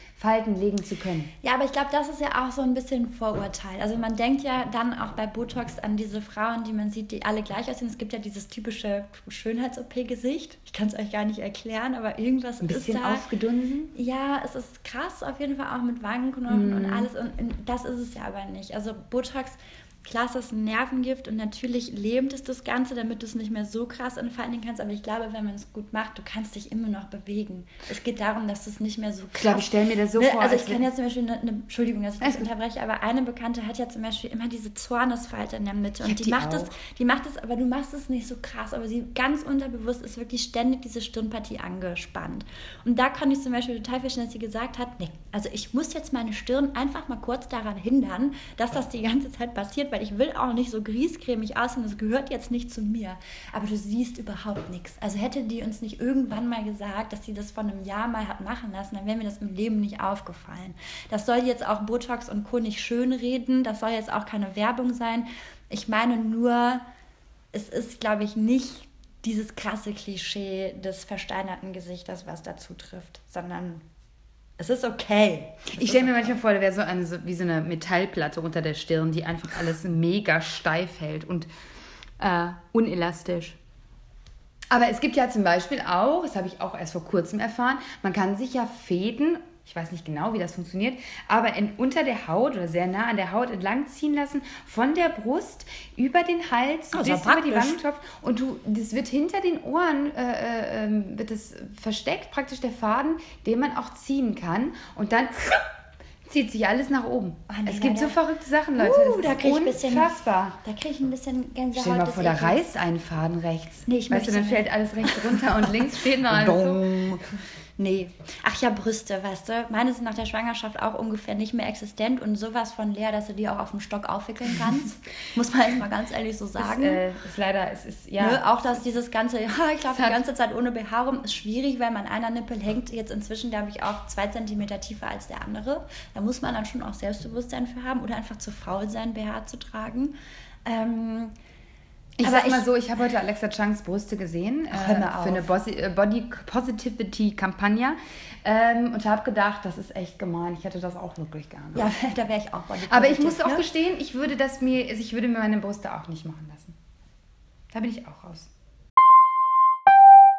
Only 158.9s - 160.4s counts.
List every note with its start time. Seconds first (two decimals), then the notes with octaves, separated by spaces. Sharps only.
158.97 C6
159.87 G5